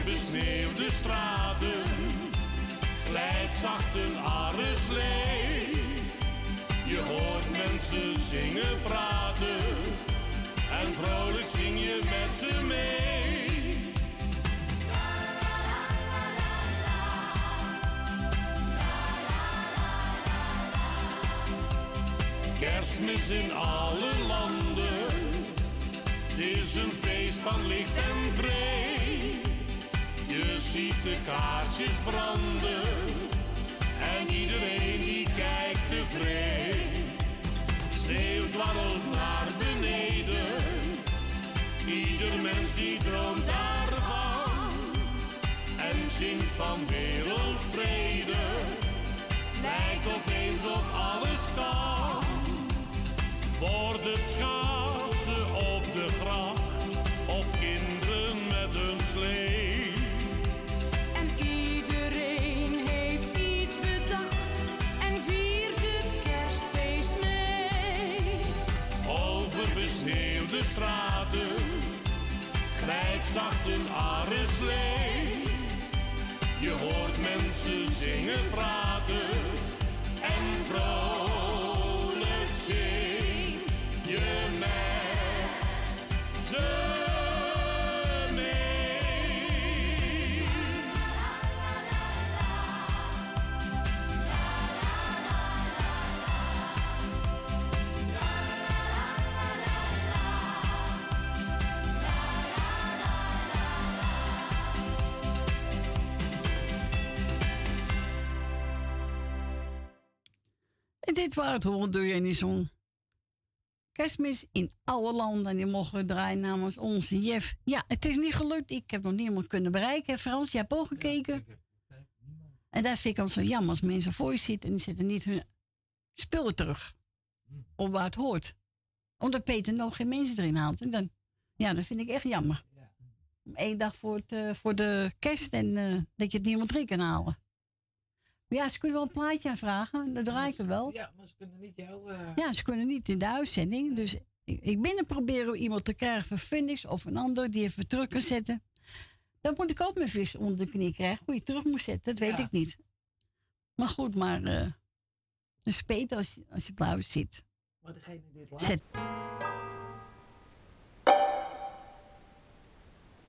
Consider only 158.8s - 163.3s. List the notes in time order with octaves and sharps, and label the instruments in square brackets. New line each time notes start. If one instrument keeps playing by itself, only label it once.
[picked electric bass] A2 A3 [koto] A#3 G#4 [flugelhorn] B4
[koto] G4 [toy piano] D5 A#5 D#6
[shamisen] D5 F#5 G5